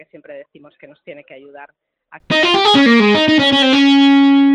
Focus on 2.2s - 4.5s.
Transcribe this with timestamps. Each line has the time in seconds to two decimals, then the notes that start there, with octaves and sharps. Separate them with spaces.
2.31 D#4
2.43 F4
2.54 G4
2.65 G#4
2.75 C#4
2.86 A#3
3.00 G#3
3.15 D#4
3.28 D#4
3.39 C#4
3.52 C#4
3.62 C4
3.73 C#4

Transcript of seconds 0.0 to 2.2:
que siempre decimos que nos tiene que ayudar a